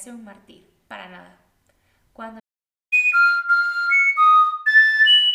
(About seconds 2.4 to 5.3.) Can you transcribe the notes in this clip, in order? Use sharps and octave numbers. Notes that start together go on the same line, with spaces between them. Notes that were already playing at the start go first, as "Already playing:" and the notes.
D#7
F6
F6
C#7
D#6
A6
F#7